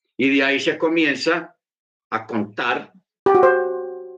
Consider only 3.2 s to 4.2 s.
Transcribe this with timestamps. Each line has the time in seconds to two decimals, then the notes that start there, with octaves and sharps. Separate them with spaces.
3.26 G4
3.35 F#4
3.43 C5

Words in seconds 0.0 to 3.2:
Y de ahí se comienza a contar